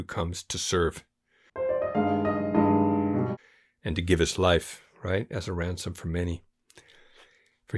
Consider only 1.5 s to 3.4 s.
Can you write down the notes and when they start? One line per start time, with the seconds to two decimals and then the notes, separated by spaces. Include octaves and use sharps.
1.56 C5
1.69 D5
1.82 D#5
1.94 G2 D#3 G#3 F5
2.25 D#5
2.54 G2 D#3 G#3 D#5
3.14 B2 G3